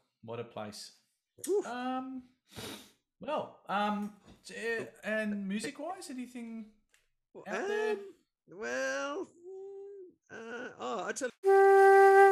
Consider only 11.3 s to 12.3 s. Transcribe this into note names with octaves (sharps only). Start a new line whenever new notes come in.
G4